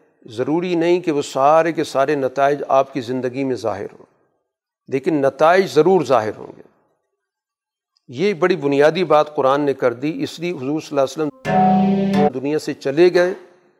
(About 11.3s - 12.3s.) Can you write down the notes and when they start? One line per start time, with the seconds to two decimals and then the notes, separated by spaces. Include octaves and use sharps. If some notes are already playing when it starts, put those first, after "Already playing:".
Already playing: C4
11.44 E2 C3 F#3 G3
12.13 D3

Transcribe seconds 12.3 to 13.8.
دنیا سے چلے گئے۔